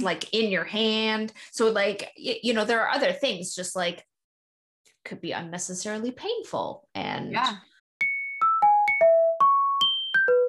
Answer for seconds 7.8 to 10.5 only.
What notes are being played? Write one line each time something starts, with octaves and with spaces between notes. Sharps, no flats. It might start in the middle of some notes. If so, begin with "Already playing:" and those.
C#7
E6
G#5
C#7
E5
C#6
G7
G6
B4